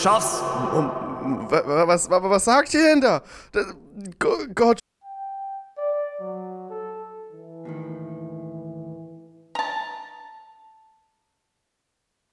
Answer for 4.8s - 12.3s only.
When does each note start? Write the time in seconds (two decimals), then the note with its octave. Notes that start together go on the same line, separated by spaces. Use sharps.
5.04 G5
5.77 D5
6.20 F#3
6.70 A4
7.32 E3
7.65 D#2 A2 D#3
9.55 A5 A#5